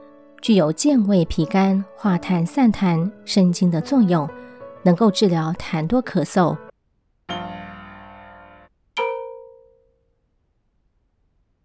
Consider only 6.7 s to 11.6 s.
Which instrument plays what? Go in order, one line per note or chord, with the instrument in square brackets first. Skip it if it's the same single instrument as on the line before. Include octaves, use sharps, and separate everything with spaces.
[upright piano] A#1 G2 F4 G7
[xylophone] A#4 C5 A#5 B5 D7 G7